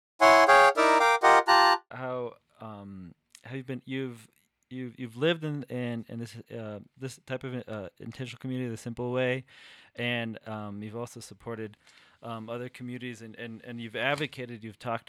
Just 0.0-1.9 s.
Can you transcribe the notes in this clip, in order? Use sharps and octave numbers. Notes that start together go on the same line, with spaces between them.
E4 C#5 F#5 G#5 C6
G#4 C#5 F5 G5
D#4 E4 A#4 D5 E5
A#4 F5 G5 D6
F4 G4 A#4 D#5 F#5
F4 G4 A5 A#5 F#6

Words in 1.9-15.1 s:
how um, how you've been you've you've you've lived in in, in this uh, this type of uh, intentional community the simple way, and um, you've also supported um, other communities and, and and you've advocated you've talked